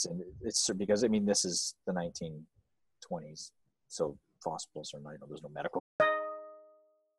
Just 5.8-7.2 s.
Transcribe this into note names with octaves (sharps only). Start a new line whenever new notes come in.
D#5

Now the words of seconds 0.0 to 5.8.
And it's because, I mean, this is the 1920s. So hospitals are not, you know, there's no medical